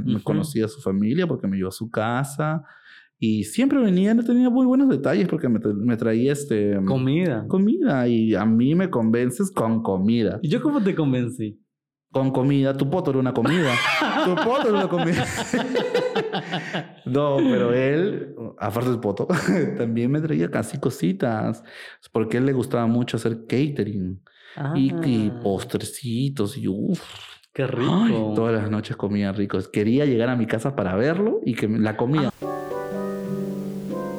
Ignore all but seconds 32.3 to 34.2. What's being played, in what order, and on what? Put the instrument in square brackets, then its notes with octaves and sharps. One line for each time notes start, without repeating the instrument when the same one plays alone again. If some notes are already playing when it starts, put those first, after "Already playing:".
[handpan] D3 D4 F#4 G4 C#5 D5
G4 B4 D5
G3 D#5
D3 F#3 G3
G#3 C#4 D#4 F4 B4 C5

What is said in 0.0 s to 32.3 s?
Me Ujú. conocía a su familia porque me llevó a su casa. Y siempre venía, no tenía muy buenos detalles porque me, me traía este, Comida. comida. Y a mí me convences con comida. ¿Y yo cómo te convencí? Con comida, tu poto era una comida. tu poto era una comida. No, pero él, aparte del poto, también me traía casi cositas. Porque a él le gustaba mucho hacer catering y, y postrecitos. Y uff, Qué rico. todas las noches comía rico. Quería llegar a mi casa para verlo y que la comía.